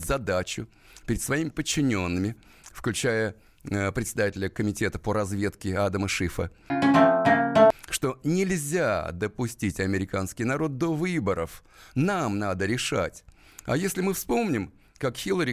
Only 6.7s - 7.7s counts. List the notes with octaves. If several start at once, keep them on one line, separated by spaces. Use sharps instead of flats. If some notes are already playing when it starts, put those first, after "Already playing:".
Already playing: C#3 F4
C#4
F3 A3 C4
C#3 A#3
A3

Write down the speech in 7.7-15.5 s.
что нельзя допустить американский народ до выборов. Нам надо решать. А если мы вспомним, как Хиллари